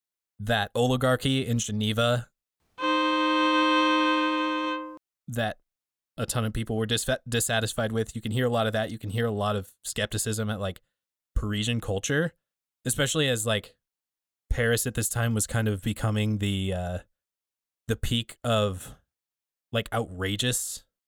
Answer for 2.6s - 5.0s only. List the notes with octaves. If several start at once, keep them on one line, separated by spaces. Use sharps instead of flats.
D#4 C5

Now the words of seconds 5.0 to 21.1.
that a ton of people were dis- dissatisfied with. You can hear a lot of that. You can hear a lot of skepticism at like Parisian culture, especially as like Paris at this time was kind of becoming the uh, the peak of like outrageous